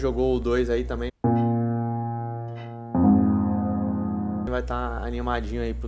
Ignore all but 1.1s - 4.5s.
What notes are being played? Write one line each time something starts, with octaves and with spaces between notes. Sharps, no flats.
A#2
F2
G#2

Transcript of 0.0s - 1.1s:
jogou o 2 aí também